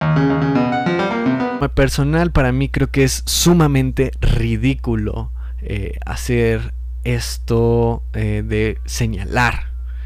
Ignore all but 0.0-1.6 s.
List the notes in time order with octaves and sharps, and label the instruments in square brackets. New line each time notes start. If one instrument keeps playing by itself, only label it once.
[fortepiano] D#2
C#3
D#2
C#3
B2
F#5
F3
G3
A#3
C3
B3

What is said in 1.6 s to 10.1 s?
personal para mí creo que es sumamente ridículo eh, hacer esto eh, de señalar